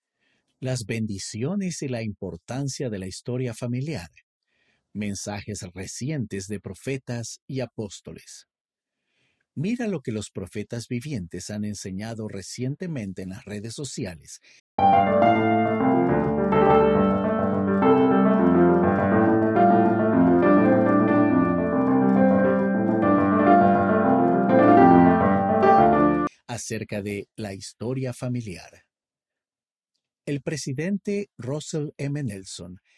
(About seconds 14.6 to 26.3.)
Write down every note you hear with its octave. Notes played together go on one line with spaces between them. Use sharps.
G2 G5
G2 F5
A3 D5
A2 F5
A2
A3
A3
C2
F3
D2
D2
G3
D2 A4
G4
D2 A4
G3
G2
G2
A3
G2
G2
G3
C2 A4
C2
G3
A3
F2
F3
G3
G2
G2
A2
A2
A3
G3 F4
A2
A2
A3
F2
F3
G3 D4
A2
C4
A2
G3 D4
A2
D4
A2
F2
F2
A3
C2
C2
G3
G2 C4
G2
C4
G3
G3
A2
A2
G2 D4
G2
A3
D4
G3 F4
G2
G2
A3
C2
F3
G3
A2 C4
A2 D4
F4
F2 G4
F2
A3
G2
G2
A3
A3 G4
D2 F4
F3 D4